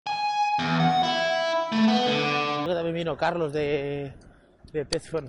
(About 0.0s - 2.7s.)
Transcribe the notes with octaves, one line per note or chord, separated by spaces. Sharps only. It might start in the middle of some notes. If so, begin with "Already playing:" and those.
G#5
E2
F#5
E4
A3
B3
D3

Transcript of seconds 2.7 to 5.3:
que también vino Carlos de. de Test,